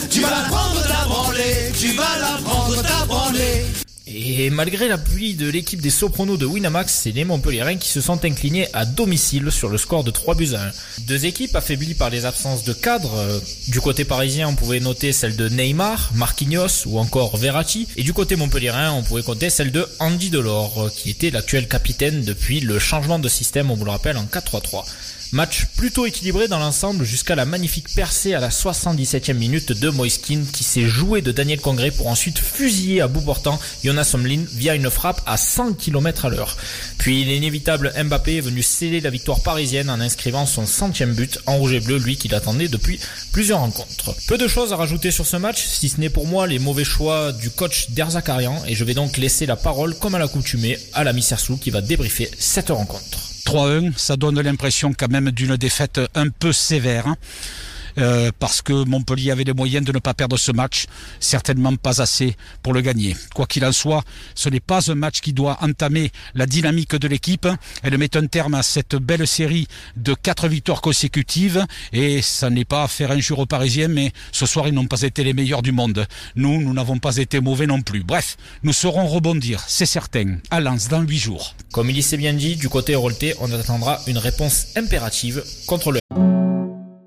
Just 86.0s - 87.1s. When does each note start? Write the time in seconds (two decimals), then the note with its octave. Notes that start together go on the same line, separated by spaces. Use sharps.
86.11 C3
86.15 F#3
86.20 A3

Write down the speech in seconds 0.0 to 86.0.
Tu vas prendre ta branlée, tu vas la prendre ta branlée. Et malgré l'appui de l'équipe des Sopranos de Winamax, c'est les Montpellierins qui se sont inclinés à domicile sur le score de 3 buts à 1. Deux équipes affaiblies par les absences de cadres. Du côté parisien, on pouvait noter celle de Neymar, Marquinhos ou encore Verratti. Et du côté montpellierin, on pouvait compter celle de Andy Delors, qui était l'actuel capitaine depuis le changement de système, on vous le rappelle, en 4-3-3. Match plutôt équilibré dans l'ensemble jusqu'à la magnifique percée à la 77e minute de Moiskin qui s'est joué de Daniel Congré pour ensuite fusiller à bout portant Jonas Omlin via une frappe à 100 km à l'heure. Puis l'inévitable Mbappé est venu sceller la victoire parisienne en inscrivant son centième but en rouge et bleu, lui qui l'attendait depuis plusieurs rencontres. Peu de choses à rajouter sur ce match, si ce n'est pour moi les mauvais choix du coach Derzakarian et je vais donc laisser la parole comme à l'accoutumée à la Sersou qui va débriefer cette rencontre. 3-1, ça donne l'impression quand même d'une défaite un peu sévère. Euh, parce que Montpellier avait les moyens de ne pas perdre ce match, certainement pas assez pour le gagner. Quoi qu'il en soit, ce n'est pas un match qui doit entamer la dynamique de l'équipe. Elle met un terme à cette belle série de quatre victoires consécutives et ça n'est pas à faire injure aux Parisiens, mais ce soir ils n'ont pas été les meilleurs du monde. Nous, nous n'avons pas été mauvais non plus. Bref, nous saurons rebondir, c'est certain, à Lens dans huit jours. Comme il s'est bien dit, du côté Hérolté, on attendra une réponse impérative contre le